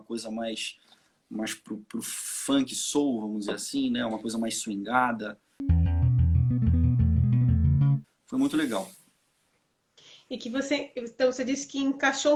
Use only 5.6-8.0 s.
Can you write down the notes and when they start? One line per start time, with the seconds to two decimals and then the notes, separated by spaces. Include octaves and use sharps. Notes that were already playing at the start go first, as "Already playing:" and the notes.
Already playing: C#4
5.69 E2
5.85 E2
6.02 B2
6.18 E2
6.34 B2
6.50 B2 B3
6.62 E2 A3
6.73 B3
6.83 B2
6.99 E2 A3
7.16 B2
7.23 G#3
7.32 B2
7.41 B3
7.48 E2 A3
7.64 C#3
7.81 C#3